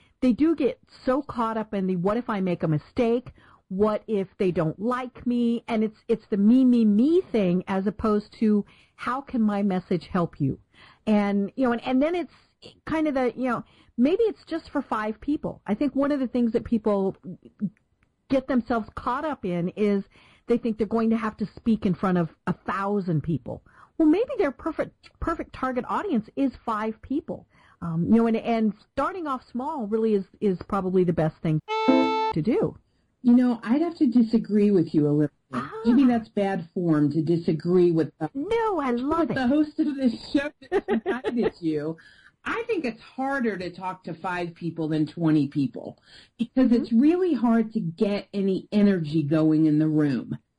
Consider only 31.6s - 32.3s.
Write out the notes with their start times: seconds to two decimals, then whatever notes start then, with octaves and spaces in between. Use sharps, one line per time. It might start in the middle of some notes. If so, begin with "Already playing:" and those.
31.70 A4
31.88 C4 E4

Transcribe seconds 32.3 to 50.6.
to do. You know, I'd have to disagree with you a little. Ah. Maybe that's bad form to disagree with the, no, I love it. the host of this show invited you. I think it's harder to talk to five people than 20 people because mm-hmm. it's really hard to get any energy going in the room.